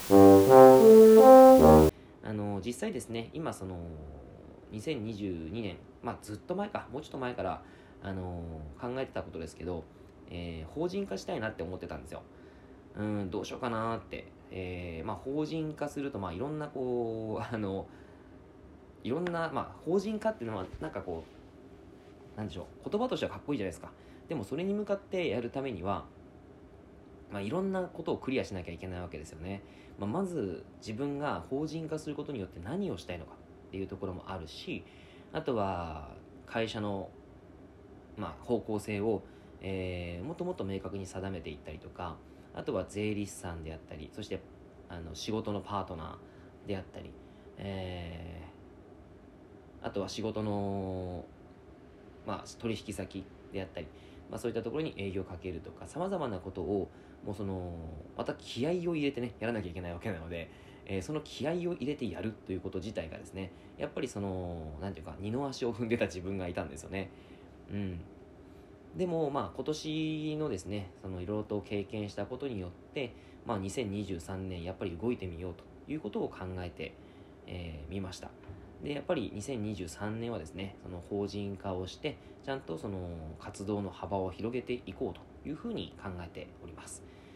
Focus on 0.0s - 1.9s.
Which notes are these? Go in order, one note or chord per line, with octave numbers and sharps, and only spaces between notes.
G2
C3
A3
C4
D#2